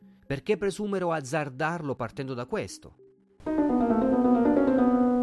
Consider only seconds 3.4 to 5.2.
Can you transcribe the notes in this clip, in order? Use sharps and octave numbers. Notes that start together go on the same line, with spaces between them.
D#4
D4
B3
A#3
A3
C4
B3
B3
A#3
D4
C#4
C4
B3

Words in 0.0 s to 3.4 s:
Perché presumere o azzardarlo partendo da questo?